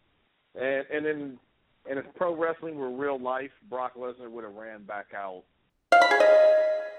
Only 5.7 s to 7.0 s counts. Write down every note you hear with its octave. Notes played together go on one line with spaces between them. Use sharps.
F5
B5
G#4
D#5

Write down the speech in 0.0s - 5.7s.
And and then and if pro wrestling were real life, Brock Lesnar would have ran back out